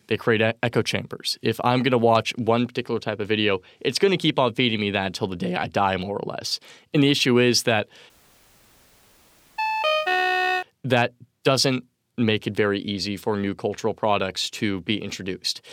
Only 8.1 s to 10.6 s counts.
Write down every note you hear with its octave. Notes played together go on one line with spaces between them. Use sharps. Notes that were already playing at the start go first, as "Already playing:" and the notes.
A5
D#5
F#4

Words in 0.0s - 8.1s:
They create echo chambers. If I'm going to watch one particular type of video, it's going to keep on feeding me that until the day I die, more or less. And the issue is that